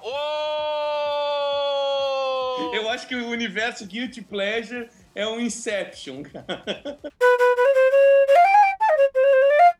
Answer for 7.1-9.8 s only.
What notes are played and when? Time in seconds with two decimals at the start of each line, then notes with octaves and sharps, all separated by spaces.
7.21 B4
7.39 B4
7.57 B4
7.65 C#5
7.74 C5
7.91 C#5
8.27 C#5
8.35 F5
8.44 G5
8.54 G#5
8.63 G5
8.80 A5
8.89 D#5
8.97 C#5
9.15 C5
9.23 C#5
9.33 C5
9.42 C#5
9.50 D5
9.59 F5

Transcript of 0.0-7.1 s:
Ô! Eu acho que o universo guilty pleasure é um Inception, cara.